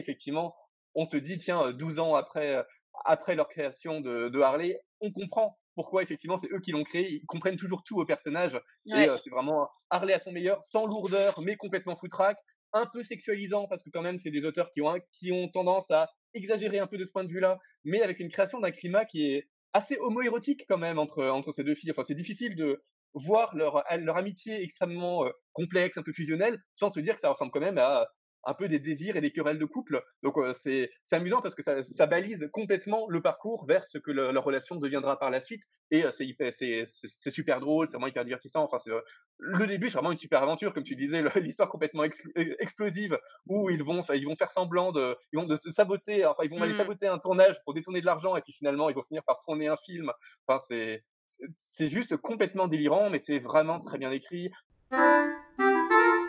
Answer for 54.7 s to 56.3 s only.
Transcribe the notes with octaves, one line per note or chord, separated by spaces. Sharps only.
C4
D4 E4
C4 G4
E4
F4 A4
A#4
F4 A4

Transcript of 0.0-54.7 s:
Effectivement, on se dit, tiens, 12 ans après, après leur création de, de Harley, on comprend pourquoi effectivement c'est eux qui l'ont créé. Ils comprennent toujours tout au personnage et euh, c'est vraiment Harley à son meilleur, sans lourdeur mais complètement foutraque, un peu sexualisant parce que quand même c'est des auteurs qui ont qui ont tendance à exagérer un peu de ce point de vue-là, mais avec une création d'un climat qui est assez homoérotique quand même entre entre ces deux filles. Enfin c'est difficile de voir leur leur amitié extrêmement euh, complexe, un peu fusionnelle, sans se dire que ça ressemble quand même à un peu des désirs et des querelles de couple. Donc euh, c'est c'est amusant parce que ça, ça balise complètement le parcours vers ce que leur relation deviendra par la suite. Et euh, c'est c'est c'est super drôle, c'est vraiment hyper divertissant. Enfin c'est euh, le début, c'est vraiment une super aventure, comme tu disais, l'histoire complètement explosive où ils vont ils vont faire semblant de ils vont de se saboter, enfin ils vont aller mmh. saboter un tournage pour détourner de l'argent et puis finalement ils vont finir par tourner un film. Enfin c'est c'est juste complètement délirant, mais c'est vraiment très bien écrit.